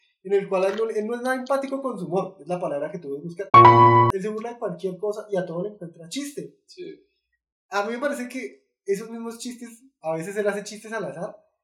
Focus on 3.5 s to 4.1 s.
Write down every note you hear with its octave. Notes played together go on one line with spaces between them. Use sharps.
A#2 C#6
B5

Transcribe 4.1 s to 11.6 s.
Él se burla de cualquier cosa y a todo le encuentra chiste. Sí. A mí me parece que esos mismos chistes, a veces él hace chistes al azar,